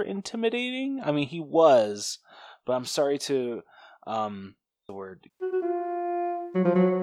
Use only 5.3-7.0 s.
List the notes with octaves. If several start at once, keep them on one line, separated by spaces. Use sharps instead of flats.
F#4
F#4
F4
F#3
F3
F#3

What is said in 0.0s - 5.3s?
intimidating i mean he was but I'm sorry to um the word